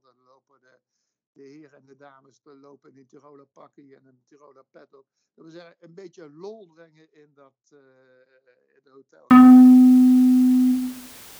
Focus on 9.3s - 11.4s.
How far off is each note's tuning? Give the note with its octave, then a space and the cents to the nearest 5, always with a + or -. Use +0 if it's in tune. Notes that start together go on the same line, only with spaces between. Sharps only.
B3 +45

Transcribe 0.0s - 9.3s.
En dan lopen de, de heren en de dames lopen in een Tiroler pakje en een Tiroler pet op. Dat we zeggen, een beetje lol brengen in dat in het hotel.